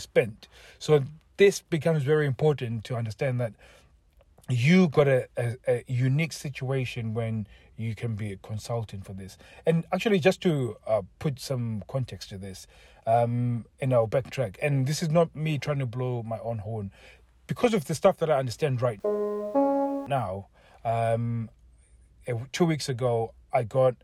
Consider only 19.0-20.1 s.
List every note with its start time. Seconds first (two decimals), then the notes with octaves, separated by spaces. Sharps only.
19.04 G#3
19.55 C#4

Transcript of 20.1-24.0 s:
now. Um, two weeks ago, I got